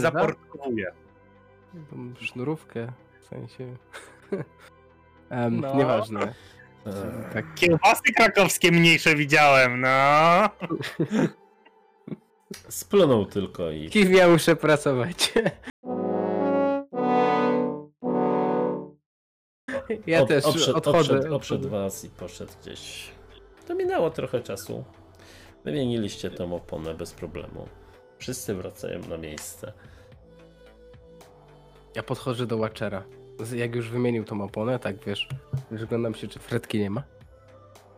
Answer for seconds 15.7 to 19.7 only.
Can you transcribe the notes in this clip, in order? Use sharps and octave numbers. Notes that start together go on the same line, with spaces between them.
G#2 F#3 B3
C#4
F#2 D3 F#3 B3
E2 D3 F#3 B3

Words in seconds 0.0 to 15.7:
zaportkowuje. Tą Sznurówkę, w sensie... Em, No. Nieważne. E, Tak. Kiełbasy krakowskie mniejsze widziałem, no. Splunął tylko i Kim ja muszę pracować?